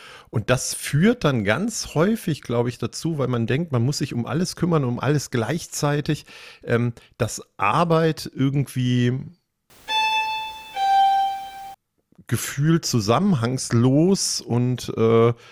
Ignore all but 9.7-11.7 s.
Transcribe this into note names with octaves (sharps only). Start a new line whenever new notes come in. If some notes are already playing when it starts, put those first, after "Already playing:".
A5
G5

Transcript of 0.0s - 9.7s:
Und das führt dann ganz häufig, glaube ich, dazu, weil man denkt, man muss sich um alles kümmern, um alles gleichzeitig, ähm, dass Arbeit irgendwie